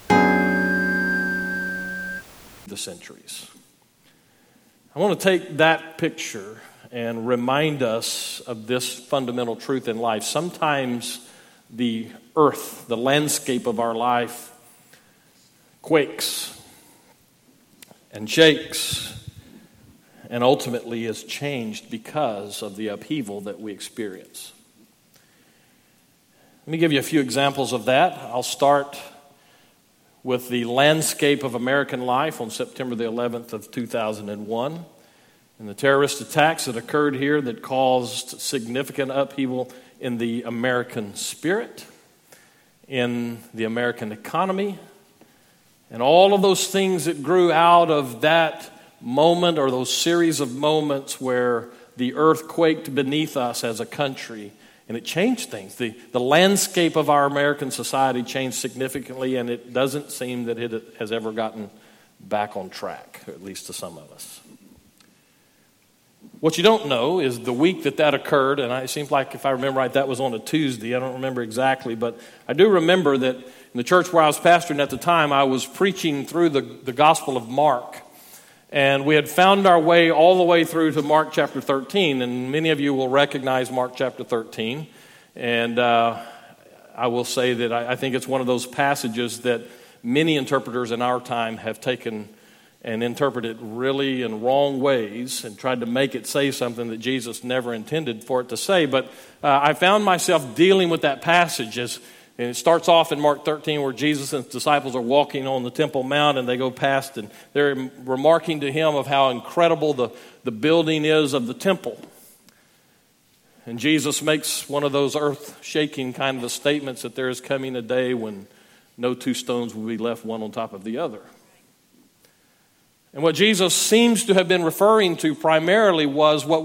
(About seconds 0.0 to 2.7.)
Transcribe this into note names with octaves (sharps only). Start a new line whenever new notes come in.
F#2 F#3 B3 D4 G#4 G6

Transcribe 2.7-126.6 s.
the centuries. I want to take that picture and remind us of this fundamental truth in life. Sometimes the earth, the landscape of our life, quakes and shakes and ultimately is changed because of the upheaval that we experience. Let me give you a few examples of that. I'll start with the landscape of American life on September the 11th of 2001 and the terrorist attacks that occurred here that caused significant upheaval in the American spirit, in the American economy, and all of those things that grew out of that moment or those series of moments where the earth quaked beneath us as a country and it changed things. The, the landscape of our American society changed significantly, and it doesn't seem that it has ever gotten back on track, at least to some of us. What you don't know is the week that that occurred, and it seems like, if I remember right, that was on a Tuesday. I don't remember exactly, but I do remember that in the church where I was pastoring at the time, I was preaching through the, the Gospel of Mark. And we had found our way all the way through to Mark chapter 13. And many of you will recognize Mark chapter 13. And uh, I will say that I, I think it's one of those passages that many interpreters in our time have taken and interpreted really in wrong ways and tried to make it say something that Jesus never intended for it to say. But uh, I found myself dealing with that passage as and it starts off in Mark 13 where Jesus and his disciples are walking on the Temple Mount and they go past and they're remarking to him of how incredible the, the building is of the temple. And Jesus makes one of those earth shaking kind of statements that there is coming a day when no two stones will be left one on top of the other. And what Jesus seems to have been referring to primarily was what